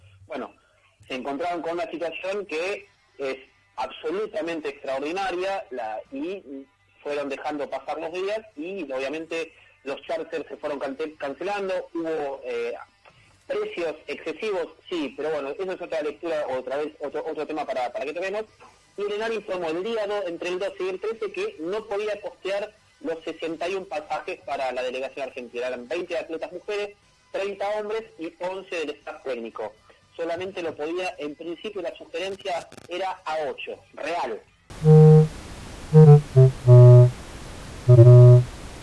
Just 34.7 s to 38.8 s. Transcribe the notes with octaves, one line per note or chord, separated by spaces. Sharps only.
D#3
D#3
D3
C3
B2
B2
A#2
B2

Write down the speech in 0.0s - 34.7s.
Bueno, se encontraron con una situación que es absolutamente extraordinaria y fueron dejando pasar los días y obviamente los charters se fueron cancelando, hubo eh, precios excesivos, sí, pero bueno, eso es otra lectura, otra vez, otro, otro tema para, para que toquemos. Y el ENAR informó el día do- entre el 12 y el 13 que no podía postear los 61 pasajes para la delegación argentina. Eran 20 atletas mujeres, 30 hombres y 11 del staff técnico. Solamente lo podía, en principio la sugerencia era a 8, real,